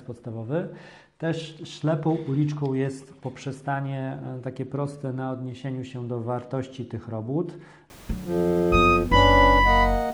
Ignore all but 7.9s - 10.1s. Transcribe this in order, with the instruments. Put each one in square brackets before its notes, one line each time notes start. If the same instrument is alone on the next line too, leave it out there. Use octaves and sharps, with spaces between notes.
[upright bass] D3 F#3
[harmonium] F2 F3
[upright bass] F#1 B3 [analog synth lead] D#6
[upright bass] F#1 E4 [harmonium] C#4 D4 B4 [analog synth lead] B5
[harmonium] A#3 D#5 F#5